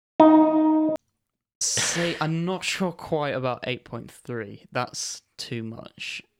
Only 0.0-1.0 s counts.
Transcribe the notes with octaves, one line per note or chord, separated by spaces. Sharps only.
D#4